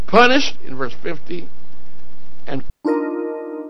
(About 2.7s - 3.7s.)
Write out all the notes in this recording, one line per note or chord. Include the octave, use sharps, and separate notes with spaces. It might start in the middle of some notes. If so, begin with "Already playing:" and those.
D4 D#4 F4 A#4 D#5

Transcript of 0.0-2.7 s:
punished in verse 50 and